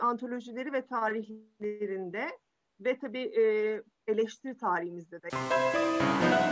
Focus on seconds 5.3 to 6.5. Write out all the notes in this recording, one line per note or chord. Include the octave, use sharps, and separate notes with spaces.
C3 C6
C5 E5 B5 G#6 E7
E4 D5 D#6
C2 G2 C#3
F3 B3 D#4 B4 C5
E5 F#5 F#6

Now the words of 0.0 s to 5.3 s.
e, antolojileri ve tarihlerinde ve tabii e, eleştiri tarihimizde de.